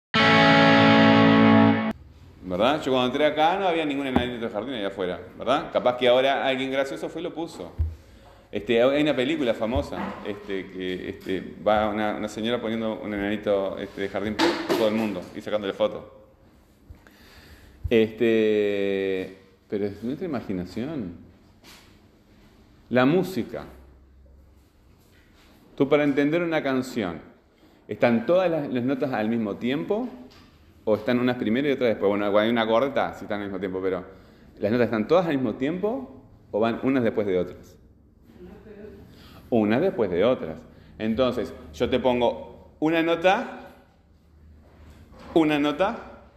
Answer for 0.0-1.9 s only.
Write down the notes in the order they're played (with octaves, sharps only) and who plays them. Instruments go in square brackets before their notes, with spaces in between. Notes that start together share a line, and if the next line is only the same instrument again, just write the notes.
[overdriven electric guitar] A3 C#4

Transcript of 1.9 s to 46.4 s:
¿Verdad? Yo cuando entré acá no había ningún enanito de jardín allá afuera. ¿Verdad? Capaz que ahora alguien gracioso fue y lo puso. Este, hay una película famosa este, que este, va una, una señora poniendo un enanito este, de jardín por todo el mundo y sacándole fotos. Este, pero es nuestra imaginación. La música. Tú para entender una canción, ¿están todas las, notas al mismo tiempo? ¿O están unas primero y otras después? Bueno, hay una corta, sí están al mismo tiempo, pero ¿las notas están todas al mismo tiempo o van unas después de otras? Unas después de otras. Entonces, yo te pongo una nota, una nota,